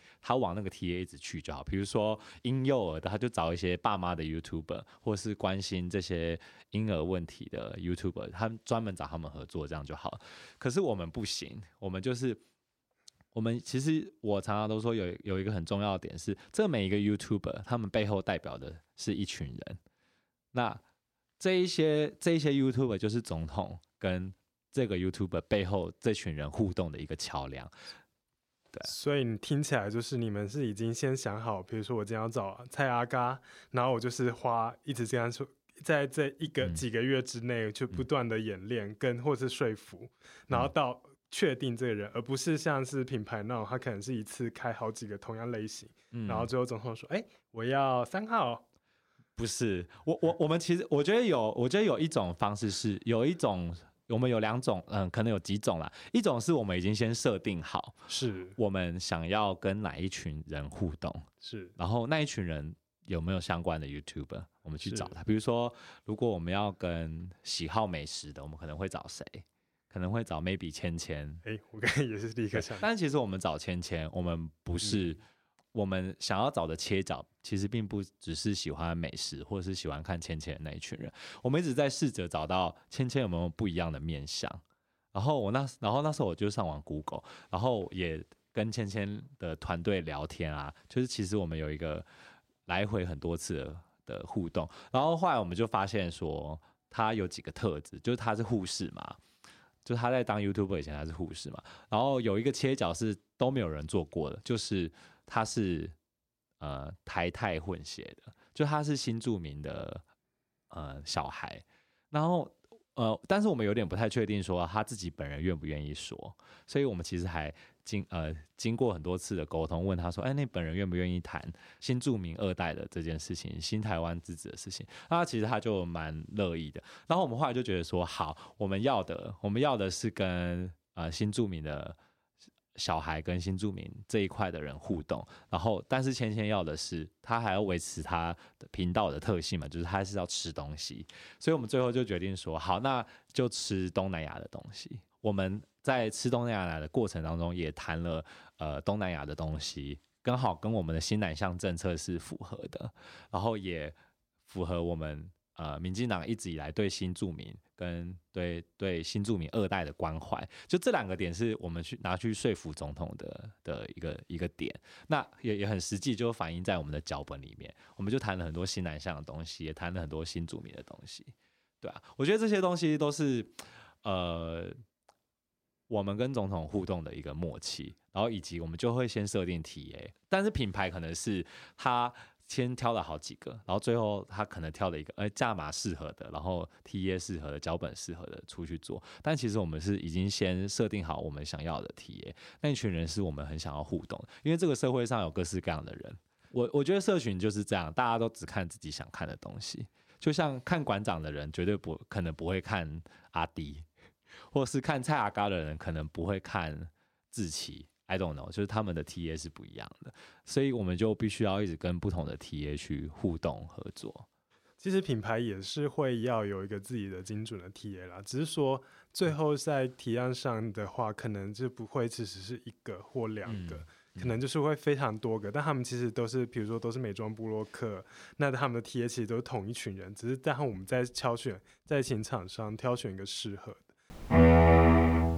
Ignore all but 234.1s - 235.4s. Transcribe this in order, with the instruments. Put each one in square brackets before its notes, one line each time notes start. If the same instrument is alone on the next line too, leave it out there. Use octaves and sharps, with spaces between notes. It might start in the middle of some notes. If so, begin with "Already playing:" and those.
[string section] E2